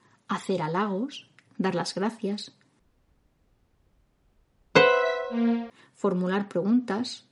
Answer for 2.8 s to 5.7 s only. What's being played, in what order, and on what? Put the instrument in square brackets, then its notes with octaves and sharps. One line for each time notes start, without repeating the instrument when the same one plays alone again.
[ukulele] B4 [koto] C5 F#5 [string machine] E5 B6
[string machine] A#3